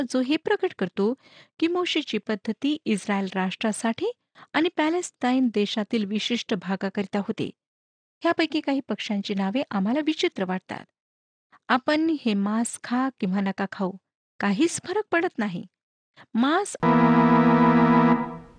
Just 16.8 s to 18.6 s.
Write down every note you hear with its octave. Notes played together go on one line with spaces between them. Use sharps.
E3 A#3 B3